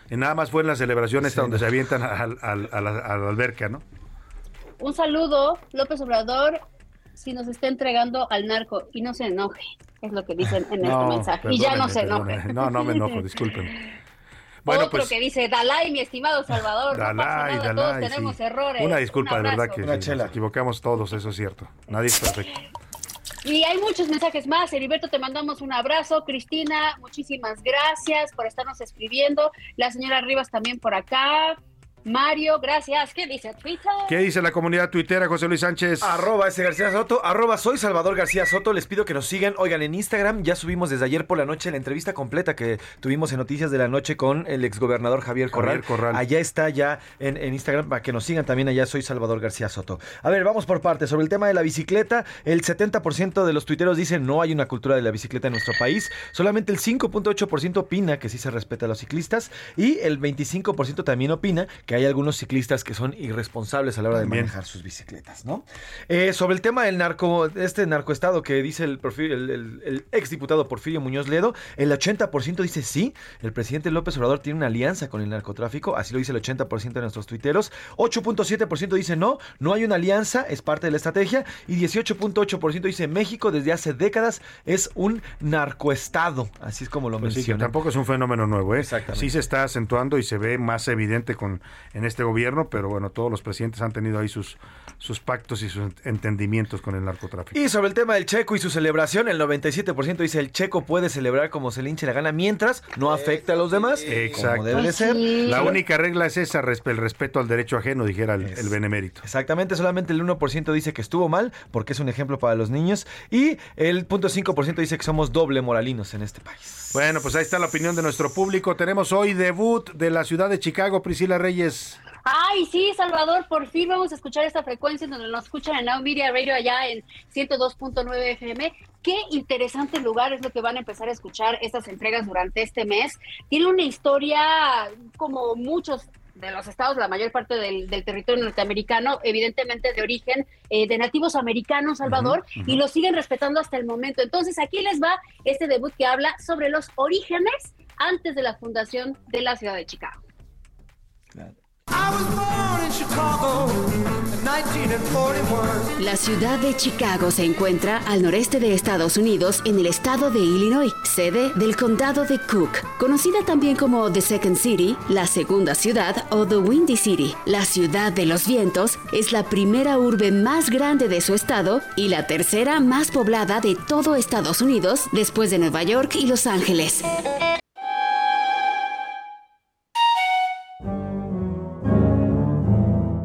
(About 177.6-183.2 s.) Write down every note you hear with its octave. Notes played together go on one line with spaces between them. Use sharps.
G5 G#5
A#5
F#5
G1 G3
E2 F#3
D#2 G#2 C#3 F#3 G#3 C#4
D2 D3
G#1 E2 A2 E3 G3